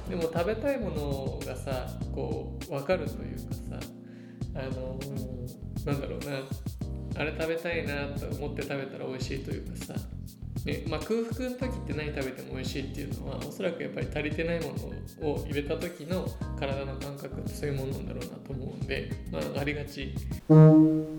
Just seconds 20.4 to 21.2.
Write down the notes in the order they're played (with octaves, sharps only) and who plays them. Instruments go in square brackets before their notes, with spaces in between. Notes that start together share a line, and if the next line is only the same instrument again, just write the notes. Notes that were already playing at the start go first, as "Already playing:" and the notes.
[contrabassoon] D#3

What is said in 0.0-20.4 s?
でも食べたいものがさこう分かるというかさあのーなんだろうな。あれ食べたいなと思って食べたら美味しいというかさ、ねまあ、空腹の時って何食べても美味しいっていうのはおそらくやっぱり足りてないものを入れた時の体の感覚ってそういうものなんだろうなと思うんで、まあ、ありがち